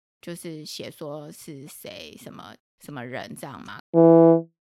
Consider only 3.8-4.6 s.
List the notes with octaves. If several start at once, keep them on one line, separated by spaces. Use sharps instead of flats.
E3